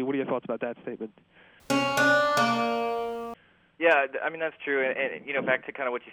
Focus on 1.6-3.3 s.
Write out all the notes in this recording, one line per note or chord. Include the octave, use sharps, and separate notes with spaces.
C#4
D4
A#3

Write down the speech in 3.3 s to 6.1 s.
Yeah, I mean that's true, and, and you know, back to kind of what you